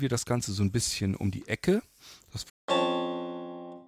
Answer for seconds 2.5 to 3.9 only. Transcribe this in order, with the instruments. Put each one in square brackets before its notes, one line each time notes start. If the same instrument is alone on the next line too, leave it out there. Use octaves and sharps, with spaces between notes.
[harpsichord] F2 C#4 C#5 A5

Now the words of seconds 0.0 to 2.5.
wir das Ganze so ein bisschen um die Ecke, dass